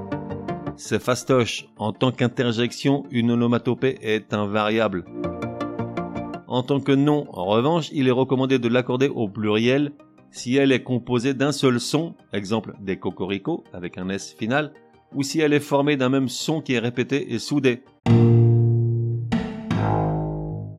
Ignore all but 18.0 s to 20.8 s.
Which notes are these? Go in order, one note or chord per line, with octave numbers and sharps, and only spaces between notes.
A#2 D3
A3
G#1